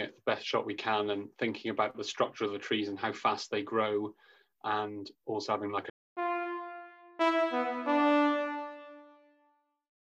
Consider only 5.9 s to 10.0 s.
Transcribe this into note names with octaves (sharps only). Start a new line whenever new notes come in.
F4
E4
B3
D4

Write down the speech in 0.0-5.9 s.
it the best shot we can and thinking about the structure of the trees and how fast they grow and also having like